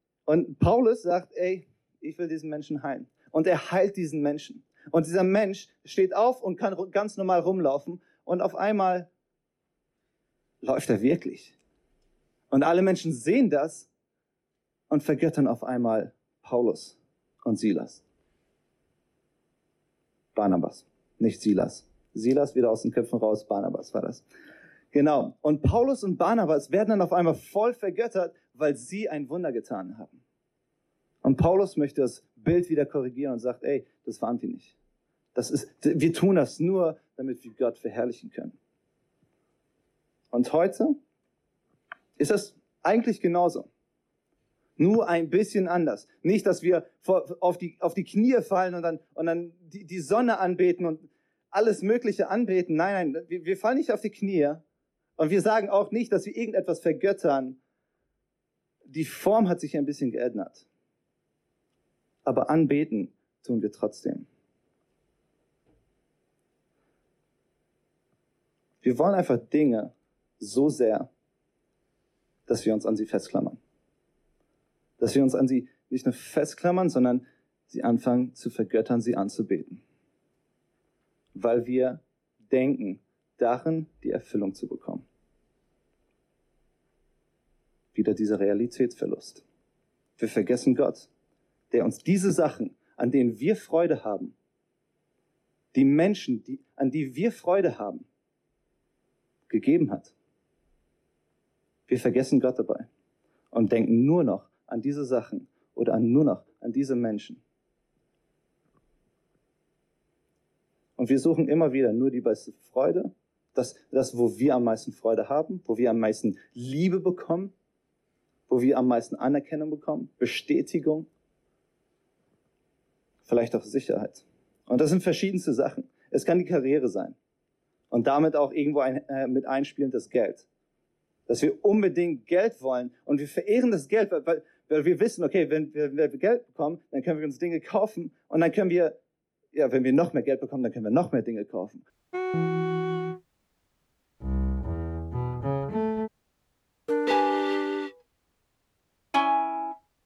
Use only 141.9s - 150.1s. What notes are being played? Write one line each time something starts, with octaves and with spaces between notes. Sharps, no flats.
F#4
E3
C2
E2
B2
C#3
A3
D4 A#4
G4 B4 G#5
C#4 E4 G#5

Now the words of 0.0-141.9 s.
und Paulus sagt, ey, ich will diesen Menschen heilen. Und er heilt diesen Menschen. Und dieser Mensch steht auf und kann ganz normal rumlaufen und auf einmal läuft er wirklich. Und alle Menschen sehen das und vergöttern auf einmal Paulus und Silas. Barnabas, nicht Silas. Silas wieder aus den Köpfen raus, Barnabas war das. Genau. Und Paulus und Barnabas werden dann auf einmal voll vergöttert, weil sie ein Wunder getan haben. Und Paulus möchte das Bild wieder korrigieren und sagt, ey, das waren wir nicht. Das ist, wir tun das nur, damit wir Gott verherrlichen können. Und heute ist das eigentlich genauso. Nur ein bisschen anders. Nicht, dass wir auf die, auf die Knie fallen und dann, und dann die, die Sonne anbeten und alles Mögliche anbeten. Nein, nein, wir, wir fallen nicht auf die Knie. Und wir sagen auch nicht, dass wir irgendetwas vergöttern. Die Form hat sich ein bisschen geändert aber anbeten tun wir trotzdem. Wir wollen einfach Dinge so sehr, dass wir uns an sie festklammern. Dass wir uns an sie nicht nur festklammern, sondern sie anfangen zu vergöttern, sie anzubeten. Weil wir denken, darin die Erfüllung zu bekommen. Wieder dieser Realitätsverlust. Wir vergessen Gott der uns diese Sachen, an denen wir Freude haben, die Menschen, die, an die wir Freude haben, gegeben hat. Wir vergessen Gott dabei und denken nur noch an diese Sachen oder an nur noch an diese Menschen. Und wir suchen immer wieder nur die beste Freude, das, das, wo wir am meisten Freude haben, wo wir am meisten Liebe bekommen, wo wir am meisten Anerkennung bekommen, Bestätigung, vielleicht auch Sicherheit. Und das sind verschiedenste Sachen. Es kann die Karriere sein und damit auch irgendwo ein, äh, mit einspielend das Geld. Dass wir unbedingt Geld wollen und wir verehren das Geld, weil, weil, weil wir wissen, okay, wenn wir, wenn wir Geld bekommen, dann können wir uns Dinge kaufen und dann können wir ja, wenn wir noch mehr Geld bekommen, dann können wir noch mehr Dinge kaufen.